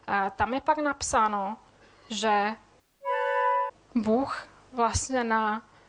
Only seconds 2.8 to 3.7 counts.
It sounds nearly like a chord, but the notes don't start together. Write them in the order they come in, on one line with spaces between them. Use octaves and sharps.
C#5 B5 B4 A5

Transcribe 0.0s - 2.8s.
Tam je pak napsáno, že